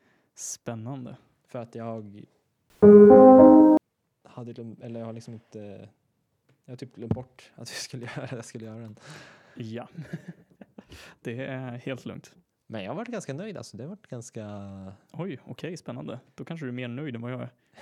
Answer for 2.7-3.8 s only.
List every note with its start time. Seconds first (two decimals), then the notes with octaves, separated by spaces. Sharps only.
2.82 G#3
3.10 C4
3.38 D#4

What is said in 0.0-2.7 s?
spännande. För att jag